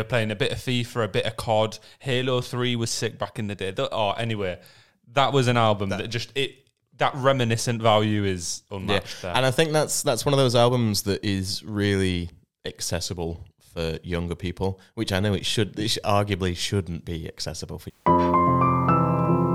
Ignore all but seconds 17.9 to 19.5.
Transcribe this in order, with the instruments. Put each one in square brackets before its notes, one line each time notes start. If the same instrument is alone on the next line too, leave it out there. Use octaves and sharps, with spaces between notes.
[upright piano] F2 B5
C6
C3
D6
E3 E6
F2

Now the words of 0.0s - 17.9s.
playing a bit of FIFA, a bit of COD. Halo 3 was sick back in the day. Oh, anyway, that was an album that, just, it that reminiscent value is Yeah, unmatched there. and I think that's that's one of those albums that is really accessible for younger people, which I know it should, it arguably shouldn't be accessible for